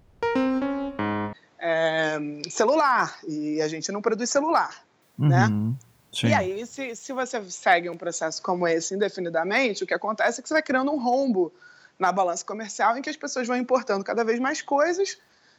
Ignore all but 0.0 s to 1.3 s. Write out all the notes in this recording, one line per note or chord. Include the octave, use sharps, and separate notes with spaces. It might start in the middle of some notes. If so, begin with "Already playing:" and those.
A#4
C4
C#4
G#2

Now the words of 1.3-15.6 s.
é, celular e a gente não produz celular, né? uhum, né? Sim. E aí, se, se você segue um processo como esse indefinidamente, o que acontece é que você vai criando um rombo na balança comercial em que as pessoas vão importando cada vez mais coisas